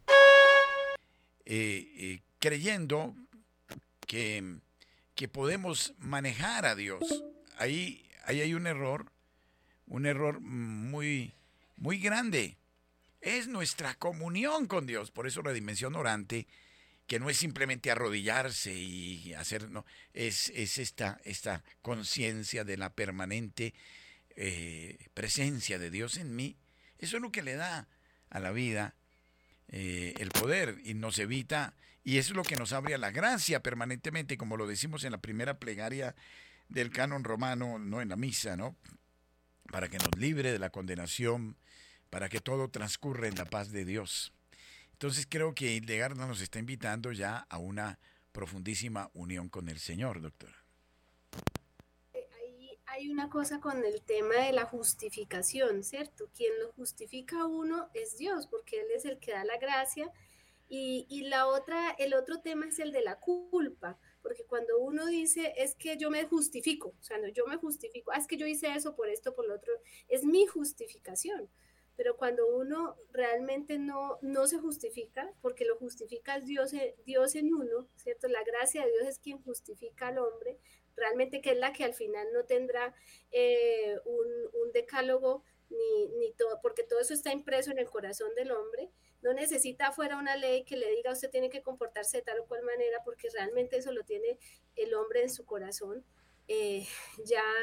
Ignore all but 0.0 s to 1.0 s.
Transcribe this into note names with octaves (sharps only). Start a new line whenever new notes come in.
C#5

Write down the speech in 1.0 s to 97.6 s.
eh, eh, creyendo que, que podemos manejar a Dios. Ahí, ahí hay un error, un error muy, muy grande. Es nuestra comunión con Dios. Por eso la dimensión orante, que no es simplemente arrodillarse y hacer, no, es, es esta, esta conciencia de la permanente eh, presencia de Dios en mí. Eso es lo que le da a la vida eh, el poder y nos evita, y eso es lo que nos abre a la gracia permanentemente, como lo decimos en la primera plegaria del canon romano, no en la misa, ¿no? Para que nos libre de la condenación, para que todo transcurra en la paz de Dios. Entonces creo que Hildegarda nos está invitando ya a una profundísima unión con el Señor, doctora. Ahí hay una cosa con el tema de la justificación, ¿cierto? Quien lo justifica a uno es Dios, porque Él es el que da la gracia. Y, y la otra, el otro tema es el de la culpa porque cuando uno dice es que yo me justifico, o sea, no, yo me justifico, ah, es que yo hice eso por esto, por lo otro, es mi justificación. Pero cuando uno realmente no, no se justifica, porque lo justifica Dios, Dios en uno, ¿cierto? La gracia de Dios es quien justifica al hombre, realmente que es la que al final no tendrá eh, un, un, decálogo ni, ni todo, porque todo eso está impreso en el corazón del hombre, no necesita fuera una ley que le diga usted tiene que comportarse de tal o cual manera, porque realmente eso lo tiene el hombre en su corazón eh, ya,